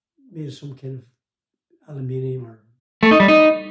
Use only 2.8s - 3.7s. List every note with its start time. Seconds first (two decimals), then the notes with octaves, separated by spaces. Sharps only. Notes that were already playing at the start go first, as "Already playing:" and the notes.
3.03 A3
3.11 D#4
3.20 G3
3.28 D#4